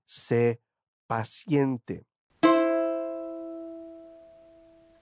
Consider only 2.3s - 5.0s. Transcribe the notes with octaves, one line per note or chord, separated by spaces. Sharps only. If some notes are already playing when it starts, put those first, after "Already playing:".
E4 C5